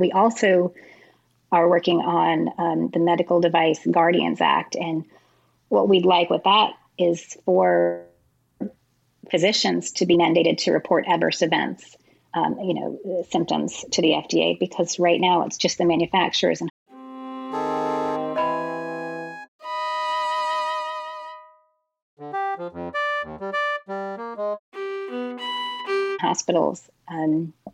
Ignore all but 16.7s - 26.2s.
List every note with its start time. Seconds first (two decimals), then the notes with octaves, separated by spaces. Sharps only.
16.93 C4 G4
17.53 D#3 G#4 A4
18.36 E3 D#5 G#5 B5
19.65 D#5 B5
22.19 D3
22.33 G4
22.58 F3
22.72 F2
22.94 D5
23.23 D#2
23.40 G3
23.53 D5
23.88 G3
24.17 A#3
24.37 G#3
24.73 G4
25.10 B3
25.39 B5
25.86 G4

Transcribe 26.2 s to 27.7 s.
hospitals. Um,